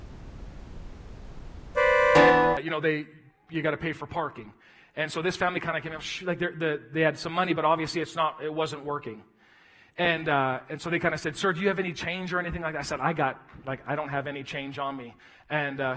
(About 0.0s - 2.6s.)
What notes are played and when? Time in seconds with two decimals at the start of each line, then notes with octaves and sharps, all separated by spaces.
1.76 B4 C5 D5
2.15 E3 B3 D4